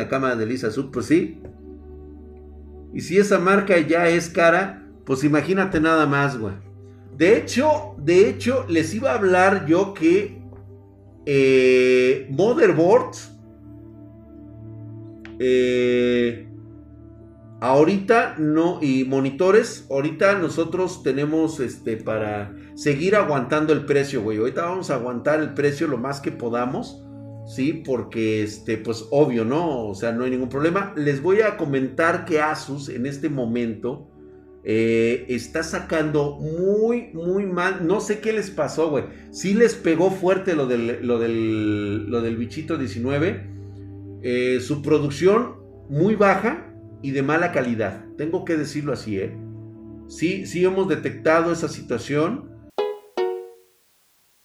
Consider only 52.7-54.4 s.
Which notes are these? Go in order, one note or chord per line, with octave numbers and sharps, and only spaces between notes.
G#4 B4
F#4 A#4